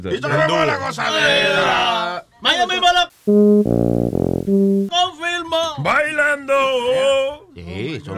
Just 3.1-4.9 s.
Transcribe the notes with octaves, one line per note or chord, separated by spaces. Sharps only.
G#3
A#1
F1
G3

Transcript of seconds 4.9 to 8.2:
confirma. Bailando. Sí, son